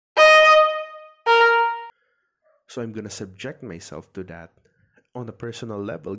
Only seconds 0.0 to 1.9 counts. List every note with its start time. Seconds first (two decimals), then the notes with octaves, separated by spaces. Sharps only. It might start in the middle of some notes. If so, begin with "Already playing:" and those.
0.17 D#5
1.27 A#4